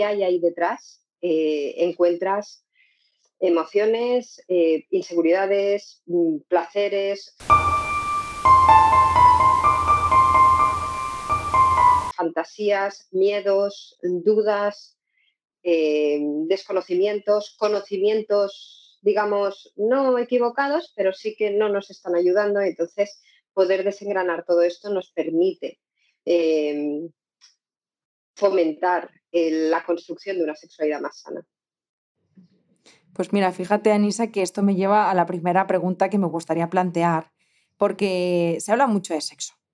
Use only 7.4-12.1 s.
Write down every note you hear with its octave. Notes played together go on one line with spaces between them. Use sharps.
D6
C6
A5
C6
B5
C6
D6
D6
C6
C6
D6
D6
C6
B5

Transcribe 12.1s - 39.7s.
fantasías, miedos, dudas, desconocimientos, conocimientos digamos, no equivocados, pero sí que no nos están ayudando. Entonces, poder desengranar todo esto nos permite em, fomentar la construcción de una sexualidad más sana. Pues mira, fíjate, Anisa, que esto me lleva a la primera pregunta que me gustaría plantear, porque se habla mucho de sexo.